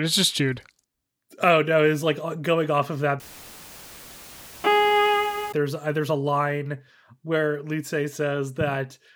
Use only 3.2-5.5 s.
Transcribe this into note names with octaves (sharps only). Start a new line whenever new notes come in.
G#4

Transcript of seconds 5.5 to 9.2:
There's uh, there's a line where Lu-Tze says that